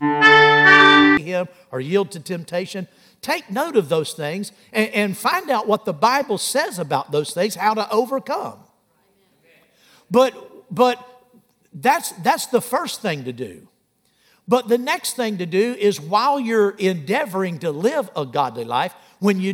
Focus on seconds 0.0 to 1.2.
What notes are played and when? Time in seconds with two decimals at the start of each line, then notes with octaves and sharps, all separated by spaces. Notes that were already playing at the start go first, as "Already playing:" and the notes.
Already playing: D3
0.21 A4
0.65 G4